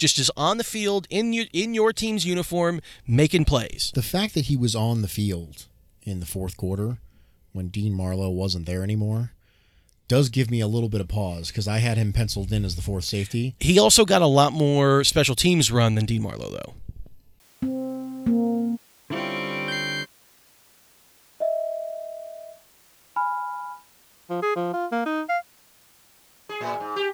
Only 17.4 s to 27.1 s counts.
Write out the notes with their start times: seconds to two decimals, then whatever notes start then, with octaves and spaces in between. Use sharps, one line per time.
17.62 C4
18.26 A#3
19.10 D3 G3 C4 C#4 E4 F4
19.68 G6 C7
21.40 D#5 E5
23.16 G#5 B5 F6
24.30 F3
24.42 G#4
24.56 F3
24.74 F4
24.92 A#3
25.06 D#4
25.29 F5
26.49 G#4
26.61 A2
26.80 G#2
26.96 G4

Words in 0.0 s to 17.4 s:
Just is on the field in your in your team's uniform making plays. The fact that he was on the field in the fourth quarter when Dean Marlowe wasn't there anymore does give me a little bit of pause because I had him penciled in as the fourth safety. He also got a lot more special teams run than Dean Marlowe, though.